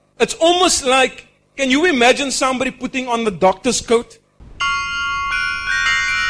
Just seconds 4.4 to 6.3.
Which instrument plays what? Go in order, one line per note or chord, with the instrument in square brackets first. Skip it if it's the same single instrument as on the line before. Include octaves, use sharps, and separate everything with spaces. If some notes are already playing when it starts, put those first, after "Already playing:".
[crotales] C#6 F6 C7 F7 F#7
C#6 F#6 D7 D#7
F#6 G6 A#6
E6 A#6 C7 F7 F#7
D7